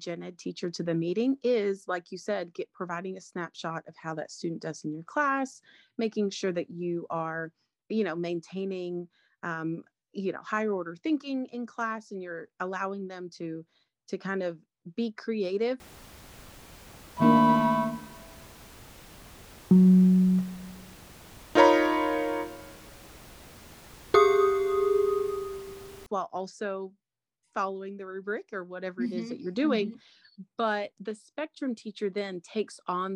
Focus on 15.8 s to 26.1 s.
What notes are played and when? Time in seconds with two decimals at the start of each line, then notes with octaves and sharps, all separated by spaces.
17.20 D#3 A3 A#3 D4 B5
19.71 F#3
21.55 D#4 F4 A#4 C#5 A#5 B5
24.14 G4 G#4 D#6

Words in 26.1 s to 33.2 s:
while also following the rubric or whatever it is that mm-hmm, you're doing mm-hmm. but the spectrum teacher then takes on